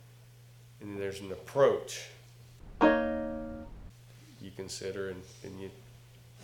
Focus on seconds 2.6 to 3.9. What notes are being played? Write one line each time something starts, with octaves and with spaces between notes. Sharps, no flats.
A#3 D#4 C#5 D#5